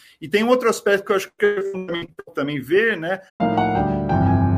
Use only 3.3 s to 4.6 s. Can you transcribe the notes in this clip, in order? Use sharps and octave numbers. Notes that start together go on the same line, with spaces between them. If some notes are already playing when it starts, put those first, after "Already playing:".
A2 F3 A#3 D#4 F5
F#5
D2 D3 G3 G5
G1 F2 C3 E3 G5
G#5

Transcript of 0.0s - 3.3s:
E tem outro aspecto que eu acho que é fundamental também ver, né?